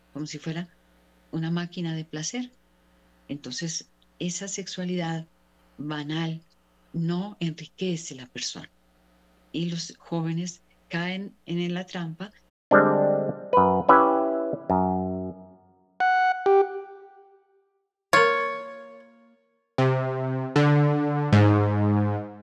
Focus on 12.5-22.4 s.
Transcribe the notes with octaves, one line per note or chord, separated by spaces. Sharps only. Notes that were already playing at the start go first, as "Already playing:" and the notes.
D3 G3 G#3 C4 D4
F#2 B4
C#4 E4 G4 B4 E5
F#2
F#5
G4
A#3 F4 C#5
C3
D3
G#2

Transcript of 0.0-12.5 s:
como si fuera una máquina de placer. Entonces, esa sexualidad banal, no enriquece la persona. Y los jóvenes caen en la trampa